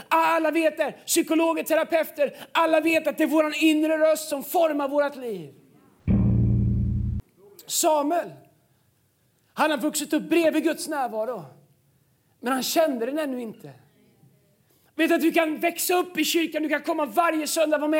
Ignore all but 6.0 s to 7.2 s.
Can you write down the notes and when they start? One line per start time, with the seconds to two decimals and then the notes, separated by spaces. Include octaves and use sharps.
6.07 E1 A#1 G3 G#3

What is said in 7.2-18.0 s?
Samuel. Han har vuxit upp bredvid Guds närvaro. Men han kände den ännu inte. Vet att du kan växa upp i kyrkan, du kan komma varje söndag, vara med